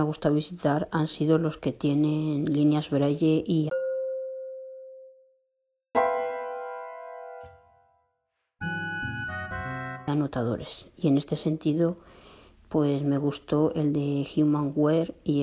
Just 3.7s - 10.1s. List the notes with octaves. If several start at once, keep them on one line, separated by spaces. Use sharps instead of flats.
C5
B4 E5 F5 G5 B5 C6
G2 E3 F#3 G#5 F#6
E2 A2 C3
F#2 F#4 D#5
C2 F#2 F#4 C5 E5
C3